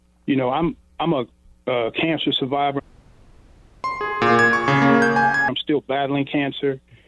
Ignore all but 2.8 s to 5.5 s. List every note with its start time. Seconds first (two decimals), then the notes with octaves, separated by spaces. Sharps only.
3.84 C6
4.01 G#4
4.22 A#2
4.39 G#6
4.53 C#6
4.68 C#3
4.82 A#3
5.02 G6
5.16 G#5
5.34 G#6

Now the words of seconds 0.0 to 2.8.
You know, I'm I'm a, uh cancer survivor.